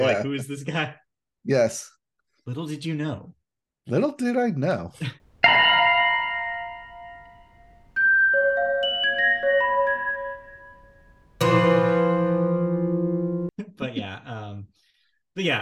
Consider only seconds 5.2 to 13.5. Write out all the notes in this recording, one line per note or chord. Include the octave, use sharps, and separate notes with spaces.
F5 A#5 B5
G6
C#5
F5
F#7
G#6
A#6
C#5
B5
G#6
E3 F3